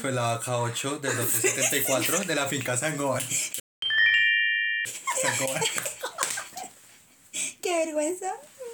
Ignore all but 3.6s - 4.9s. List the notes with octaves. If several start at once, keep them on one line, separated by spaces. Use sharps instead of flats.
G7
A6
A#6
D7
F7